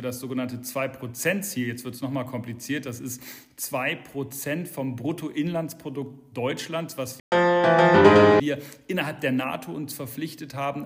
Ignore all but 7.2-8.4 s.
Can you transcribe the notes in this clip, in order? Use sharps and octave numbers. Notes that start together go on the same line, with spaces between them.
F3
E3
F3
G2 G3
G#2 G#3
G#3